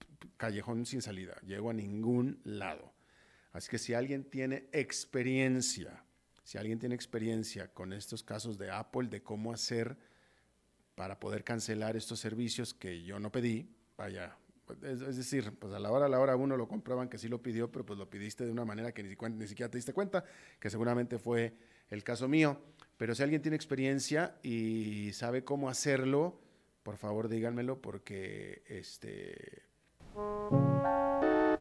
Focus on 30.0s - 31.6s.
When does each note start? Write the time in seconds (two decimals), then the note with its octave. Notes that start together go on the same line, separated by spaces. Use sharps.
30.16 G#3
30.51 A#2 C#3 F3 C#4
30.84 F5 G5 A5
31.22 D#4 F#4 A4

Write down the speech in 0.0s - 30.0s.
callejón sin salida, llego a ningún lado. Así que si alguien tiene experiencia, si alguien tiene experiencia con estos casos de Apple, de cómo hacer para poder cancelar estos servicios que yo no pedí, vaya, es, decir, pues a la hora a la hora uno lo comprueban que sí lo pidió, pero pues lo pidiste de una manera que ni, ni siquiera te diste cuenta, que seguramente fue el caso mío. Pero si alguien tiene experiencia y sabe cómo hacerlo, por favor díganmelo porque este,